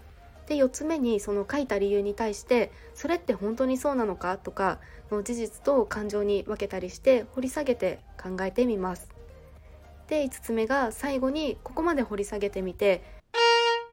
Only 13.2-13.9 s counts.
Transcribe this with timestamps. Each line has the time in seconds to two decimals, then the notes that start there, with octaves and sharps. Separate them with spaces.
13.36 A#4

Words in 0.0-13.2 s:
で4つ目にその書いた理由に対してそれって本当にそうなのかとか の事実と感情に分けたりして掘り下げて考えてみます。で5つ目が最後にここまで掘り下げてみて